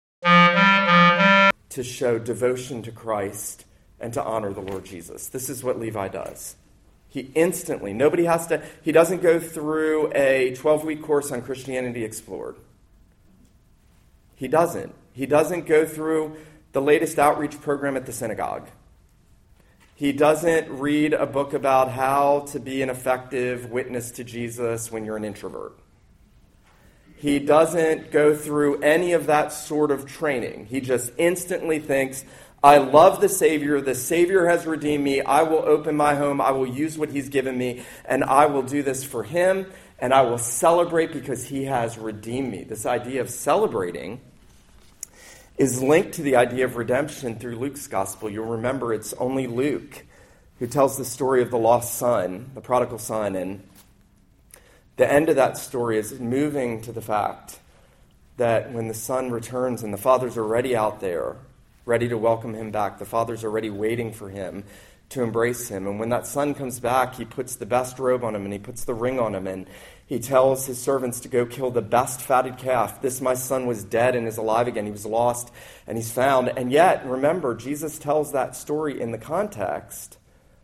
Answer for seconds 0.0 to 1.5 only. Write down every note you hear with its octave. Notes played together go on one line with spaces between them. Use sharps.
F3
G3
F3
G3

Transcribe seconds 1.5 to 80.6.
to show devotion to Christ and to honor the Lord Jesus. This is what Levi does. He instantly, nobody has to, he doesn't go through a 12 week course on Christianity Explored. He doesn't. He doesn't go through the latest outreach program at the synagogue. He doesn't read a book about how to be an effective witness to Jesus when you're an introvert. He doesn't go through any of that sort of training. He just instantly thinks, I love the Savior. The Savior has redeemed me. I will open my home. I will use what He's given me, and I will do this for Him, and I will celebrate because He has redeemed me. This idea of celebrating is linked to the idea of redemption through Luke's gospel. You'll remember it's only Luke who tells the story of the lost son, the prodigal son, and the end of that story is moving to the fact that when the son returns and the father's already out there, ready to welcome him back. The father's already waiting for him to embrace him. And when that son comes back, he puts the best robe on him and he puts the ring on him and he tells his servants to go kill the best fatted calf. This my son was dead and is alive again. He was lost and he's found. And yet, remember, Jesus tells that story in the context